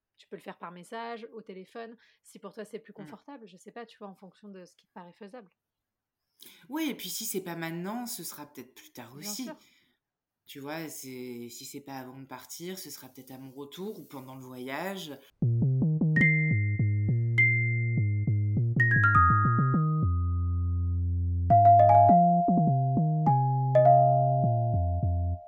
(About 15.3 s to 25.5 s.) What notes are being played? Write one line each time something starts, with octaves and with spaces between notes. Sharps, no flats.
A#2
C3
D#3
D#3
C3 A#6
D#3 C7
G#2
G#2
A#2
C7
G#2
G#2
A#2
A#2 A#6
G#2 G#6
F6
F2 D#6
G#2
A#2
C3
D#3
F2
G#2 F5
F5
D#5
G#5
F5
F3 F5
F3
D#3
C3
D#3
C3 G#5
D#5
F5
A#2
F2
F2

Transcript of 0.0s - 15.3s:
tu peux le faire par message, au téléphone, si pour toi c'est plus mmh. confortable, je sais pas, tu vois, en fonction de ce qui te paraît faisable. Oui, et puis si c'est pas maintenant, ce sera peut-être plus tard aussi. Tu vois, c'est si c'est pas avant de partir, ce sera peut-être à mon retour ou pendant le voyage,